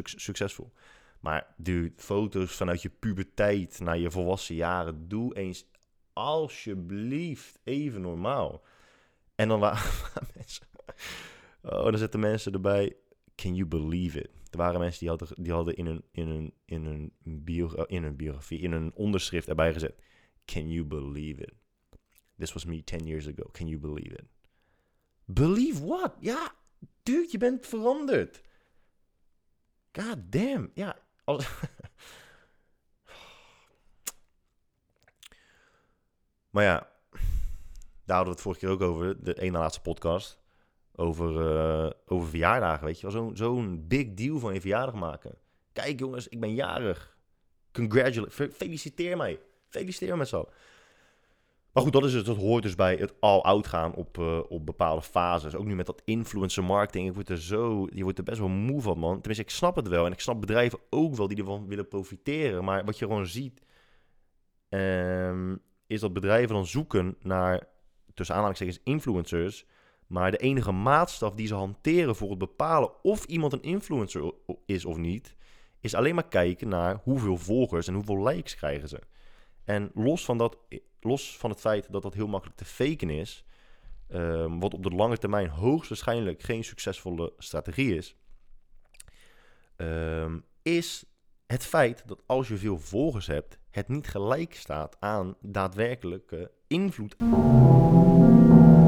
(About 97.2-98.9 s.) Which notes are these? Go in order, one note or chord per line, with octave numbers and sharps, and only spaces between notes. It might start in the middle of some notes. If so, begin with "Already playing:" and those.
Already playing: A#3
D2
C3
E3
C3 F3
F3
F3 A#3
E3
D2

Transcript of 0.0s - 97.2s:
succesvol. Maar dude, foto's vanuit je puberteit naar je volwassen jaren. Doe eens alsjeblieft even normaal. En dan waren mensen... Oh, dan zetten mensen erbij. Can you believe it? Er waren mensen die hadden, die hadden in, hun, in, hun, in, hun bio, in hun biografie, in hun onderschrift erbij gezet. Can you believe it? This was me 10 years ago. Can you believe it? Believe what? Ja, dude, je bent veranderd. God damn. Ja, maar ja, daar hadden we het vorige keer ook over. De ene laatste podcast over, uh, over verjaardagen, weet je wel. Zo'n big deal van je verjaardag maken. Kijk jongens, ik ben jarig. Congratulate, feliciteer mij. Feliciteer me zo. Maar goed, dat, is het, dat hoort dus bij het all-out gaan op, uh, op bepaalde fases. Ook nu met dat influencer marketing. Ik word er zo, je wordt er best wel moe van, man. Tenminste, ik snap het wel. En ik snap bedrijven ook wel die ervan willen profiteren. Maar wat je gewoon ziet, um, is dat bedrijven dan zoeken naar, tussen aanhalingstekens, influencers maar de enige maatstaf die ze hanteren voor het bepalen of iemand een influencer is of niet, is alleen maar kijken naar hoeveel volgers en hoeveel likes krijgen ze. En los van, dat, los van het feit dat dat heel makkelijk te faken is, um, wat op de lange termijn hoogstwaarschijnlijk geen succesvolle strategie is, um, is het feit dat als je veel volgers hebt, het niet gelijk staat aan daadwerkelijke invloed